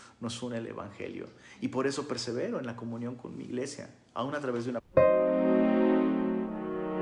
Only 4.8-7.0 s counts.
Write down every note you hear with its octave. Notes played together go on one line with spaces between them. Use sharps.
F#3 A3 C4 D#4 C5 D#5
D#3 F#3 A3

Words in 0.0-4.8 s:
nos une el Evangelio. Y por eso persevero en la comunión con mi iglesia, aún a través de una